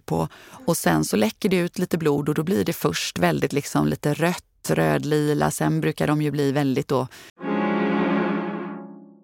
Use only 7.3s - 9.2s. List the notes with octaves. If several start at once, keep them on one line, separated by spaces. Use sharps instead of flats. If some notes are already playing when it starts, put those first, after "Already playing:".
F3 F#3 G#3 C#4 D4 E4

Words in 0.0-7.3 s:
på. Och sen så läcker det ut lite blod och då blir det först väldigt liksom lite rött rödlila. Sen brukar de ju bli väldigt då,